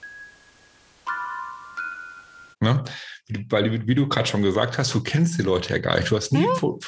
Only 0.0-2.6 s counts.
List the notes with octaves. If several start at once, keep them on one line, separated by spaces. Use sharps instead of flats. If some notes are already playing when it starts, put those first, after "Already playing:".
G#6
B5 C6 D6 F6 F#6 A6
F6 F#6 D#7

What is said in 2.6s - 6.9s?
Ne? Weil, wie du gerade schon gesagt hast, du kennst die Leute ja gar nicht. Du hast nie hm?